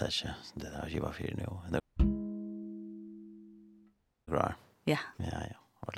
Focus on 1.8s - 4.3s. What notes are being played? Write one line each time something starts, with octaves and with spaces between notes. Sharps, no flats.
G#3 E4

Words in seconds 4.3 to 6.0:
er bra. Ja. Ja, ja, det